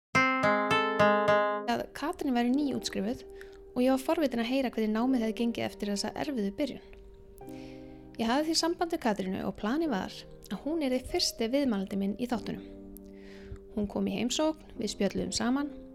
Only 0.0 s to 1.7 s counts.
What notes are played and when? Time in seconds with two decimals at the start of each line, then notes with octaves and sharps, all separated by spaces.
0.15 C4
0.43 G#3
0.71 A4
0.99 G#3
1.28 G#3